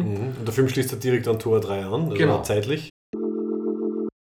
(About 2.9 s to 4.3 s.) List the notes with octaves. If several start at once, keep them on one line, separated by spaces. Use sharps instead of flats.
A3 D#4 F4 G4 A4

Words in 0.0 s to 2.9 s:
Mhm. Und der Film schließt ja direkt an Tor 3 an, also Genau. zeitlich.